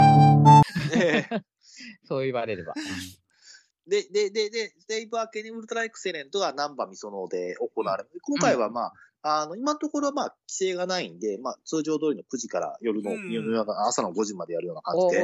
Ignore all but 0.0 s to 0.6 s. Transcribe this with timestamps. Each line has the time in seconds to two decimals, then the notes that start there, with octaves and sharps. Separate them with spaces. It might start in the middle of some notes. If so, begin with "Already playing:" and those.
Already playing: A2 D3 G5
0.15 D3
0.45 D3 A5